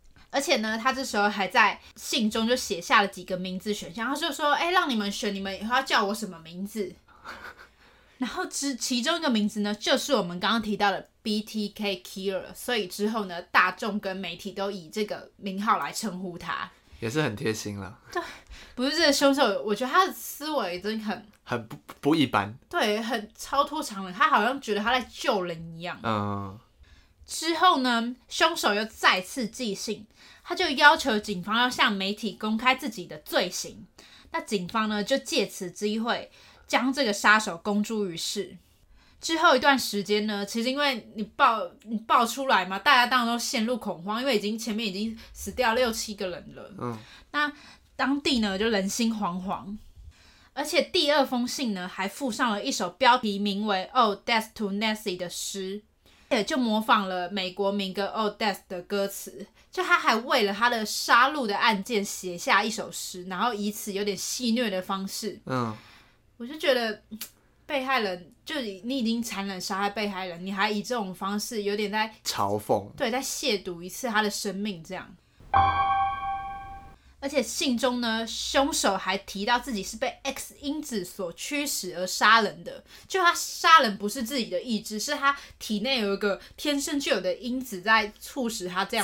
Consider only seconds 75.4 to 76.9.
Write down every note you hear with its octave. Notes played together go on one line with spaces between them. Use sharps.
G5 C#6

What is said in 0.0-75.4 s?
而且呢，他这时候还在信中就写下了几个名字选项，他就说，哎、欸，让你们选，你们以后要叫我什么名字？然后之其中一个名字呢，就是我们刚刚提到的 BTK Killer，所以之后呢，大众跟媒体都以这个名号来称呼他。也是很贴心了。对，不是这个凶手，我觉得他的思维真的很很不不一般。对，很超脱常人。他好像觉得他在救人一样。嗯。之后呢，凶手又再次寄信，他就要求警方要向媒体公开自己的罪行。那警方呢，就借此机会将这个杀手公诸于世。之后一段时间呢，其实因为你爆你爆出来嘛，大家当然都陷入恐慌，因为已经前面已经死掉六七个人了。嗯，那当地呢就人心惶惶，而且第二封信呢还附上了一首标题名为《Oh Death to Nancy》的诗，也就模仿了美国民歌《Oh Death》的歌词，就他还为了他的杀戮的案件写下一首诗，然后以此有点戏谑的方式。嗯，我就觉得。被害人就你已经残忍杀害被害人，你还以这种方式有点在嘲讽，对，在亵渎一次他的生命这样。